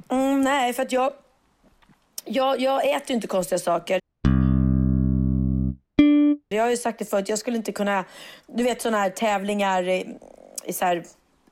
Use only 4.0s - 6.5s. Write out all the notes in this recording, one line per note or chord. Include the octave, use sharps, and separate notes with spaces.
C2
D4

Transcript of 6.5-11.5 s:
Jag har ju sagt det förut, jag skulle inte kunna... Du vet sådana här tävlingar i, i så här,